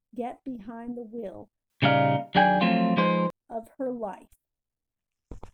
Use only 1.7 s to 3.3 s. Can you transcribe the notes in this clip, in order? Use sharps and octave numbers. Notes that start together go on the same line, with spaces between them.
A#2 C#3 G3 D#4 F5
D#2 F#3 D4 G#4 G5 G#5
F3 F#3 A3 C4 F4
F3 G#3 D#4 B4 C5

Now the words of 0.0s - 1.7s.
get behind the wheel